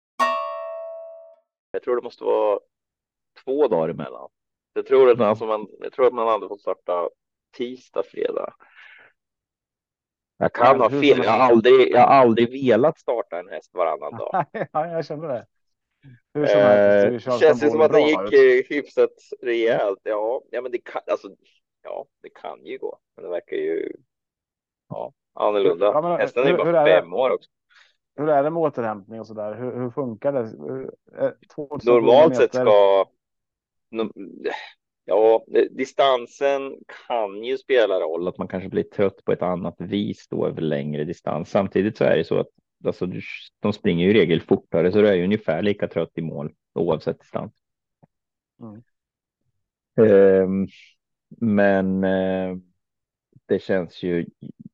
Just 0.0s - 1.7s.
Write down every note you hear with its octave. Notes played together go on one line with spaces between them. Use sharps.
D5 E5 A#5 C#6